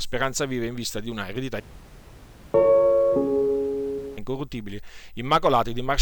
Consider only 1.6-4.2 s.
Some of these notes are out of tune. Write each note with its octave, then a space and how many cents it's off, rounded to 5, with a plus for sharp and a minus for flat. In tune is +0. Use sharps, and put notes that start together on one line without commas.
F4 +0 A#4 -45 C#5 +0
C#4 -15 G#4 +0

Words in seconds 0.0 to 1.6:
speranza viva in vista di una eredità